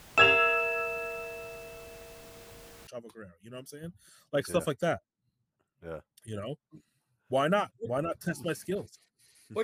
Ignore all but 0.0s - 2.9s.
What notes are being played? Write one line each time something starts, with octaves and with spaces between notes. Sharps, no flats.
A#4 E5 E6 G#6 E7 F7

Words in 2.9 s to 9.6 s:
Chavo Guerrero. You know what I'm saying? Like stuff like that. Yeah. You know, why not? Why not test my skills? Or